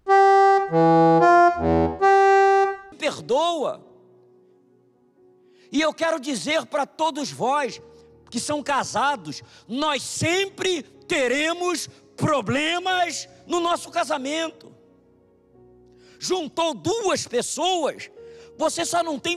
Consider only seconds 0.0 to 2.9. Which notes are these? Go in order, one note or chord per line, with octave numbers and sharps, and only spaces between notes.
G4
E3
F4
E2
G4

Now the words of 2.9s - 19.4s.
perdoa. E eu quero dizer para todos vós, que são casados, nós sempre teremos problemas no nosso casamento. Juntou duas pessoas, você só não tem